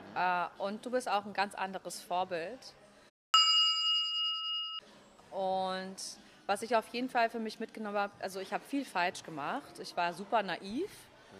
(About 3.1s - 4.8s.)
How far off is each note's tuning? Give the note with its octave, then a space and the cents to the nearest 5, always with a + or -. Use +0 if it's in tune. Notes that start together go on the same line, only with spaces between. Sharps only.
E6 -20